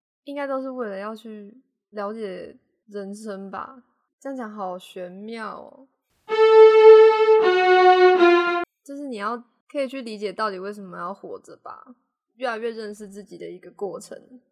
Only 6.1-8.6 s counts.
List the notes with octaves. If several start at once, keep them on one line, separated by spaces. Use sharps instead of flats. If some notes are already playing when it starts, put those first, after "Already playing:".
A4
F#4
F4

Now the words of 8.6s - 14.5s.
就是你要可以去理解到底为什么要活着吧，越来越认识自己的一个过程。